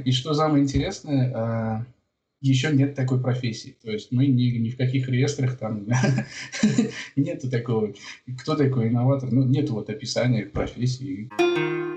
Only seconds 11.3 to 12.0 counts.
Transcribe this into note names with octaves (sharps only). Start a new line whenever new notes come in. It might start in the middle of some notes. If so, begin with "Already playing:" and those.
Already playing: G#2
F4
D#3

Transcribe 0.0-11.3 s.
И что самое интересное, а, еще нет такой профессии. То есть мы ни, ни в каких реестрах там нету такого. Кто такой инноватор? Ну, нету вот описания профессии,